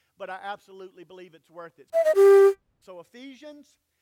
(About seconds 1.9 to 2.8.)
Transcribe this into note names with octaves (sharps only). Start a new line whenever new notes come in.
E5
D#5
G4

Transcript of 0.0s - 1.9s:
but I absolutely believe it's worth it.